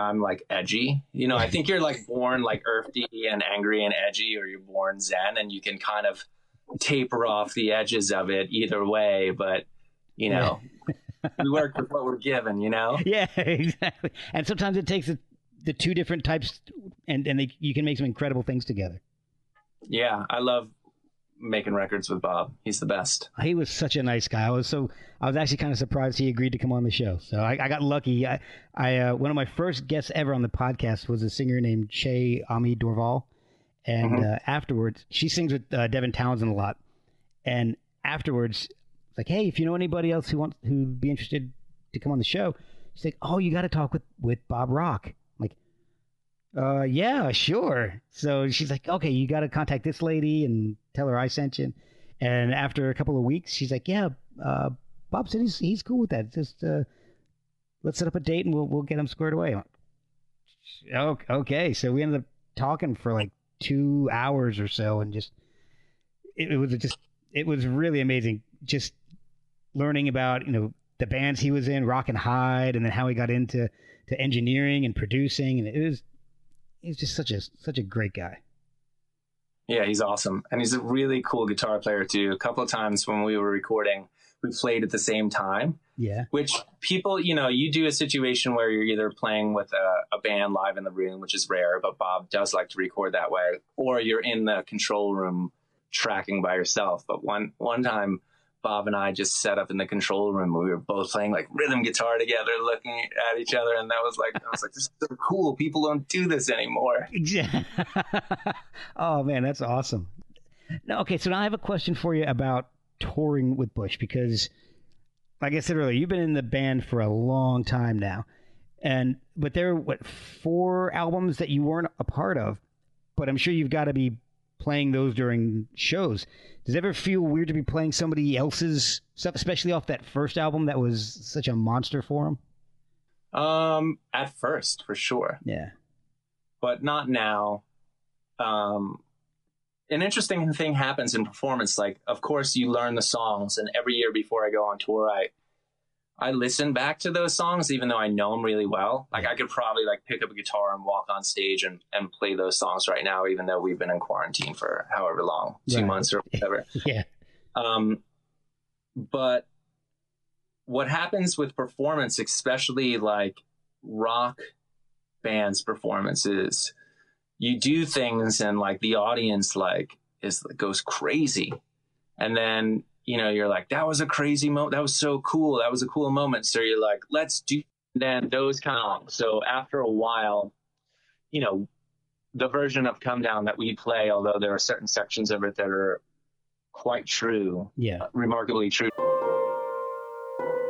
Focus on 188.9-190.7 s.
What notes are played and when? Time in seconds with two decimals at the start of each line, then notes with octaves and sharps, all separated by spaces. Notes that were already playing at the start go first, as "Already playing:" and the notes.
Already playing: D5
188.98 C5
189.22 A#4
190.39 B4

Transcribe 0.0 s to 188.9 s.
I'm like edgy. You know, I think you're like born like earthy and angry and edgy, or you're born zen, and you can kind of taper off the edges of it either way. But you know, we work with what we're given. You know, Yeah, exactly. And sometimes it takes the, the two different types and, and they, you can make some incredible things together. yeah, I love making records with Bob. He's the best. He was such a nice guy. I was so I was actually kind of surprised he agreed to come on the show. So I, I got lucky. I, I uh, one of my first guests ever on the podcast was a singer named Che Aimee Dorval, and uh, afterwards she sings with uh, Devin Townsend a lot. And afterwards, it's like, hey, if you know anybody else who wants who'd be interested to come on the show, she's like, oh, you got to talk with with Bob Rock. Uh, yeah, sure. So she's like, okay, you got to contact this lady and tell her I sent you. And after a couple of weeks, she's like, yeah, uh, Bob said he's he's cool with that. Just uh, let's set up a date and we'll we'll get him squared away. "Ok- Okay, so we ended up talking for like two hours or so, and just it, it was just it was really amazing. Just learning about you know the bands he was in, Rock and Hyde, and then how he got into to engineering and producing, and it was he's just such a such a great guy. Yeah, he's awesome. And he's a really cool guitar player too. A couple of times when we were recording, we played at the same time, Yeah, which people, you know, you do a situation where you're either playing with a, a band live in the room, which is rare, but Bob does like to record that way, or you're in the control room tracking by yourself. But one, one time, Bob and I just set up in the control room. We were both playing like rhythm guitar together, looking at each other. And that was like, I was like, this is so cool. People don't do this anymore. Oh man, that's awesome. Now, okay, so now I have a question for you about touring with Bush because, like I said earlier, you've been in the band for a long time now, and but there are what four albums that you weren't a part of, but I'm sure you've got to be playing those during shows. Does it ever feel weird to be playing somebody else's stuff, especially off that first album that was such a monster for him? Um, at first, for sure. Yeah. but not now. Um, an interesting thing happens in performance. Like, of course, you learn the songs, and every year before I go on tour, I I listen back to those songs, even though I know them really well. Like, I could probably like pick up a guitar and walk on stage and, and play those songs right now, even though we've been in quarantine for however long, two Right. months or whatever. Yeah. Um, but what happens with performance, especially like rock bands performances, you do things and like the audience like is goes crazy, and then you know you're like that was a crazy moment, that was so cool, that was a cool moment. So you're like let's do then those kind of so after a while, you know. The version of Come Down that we play, although there are certain sections of it that are quite true, Yeah. remarkably true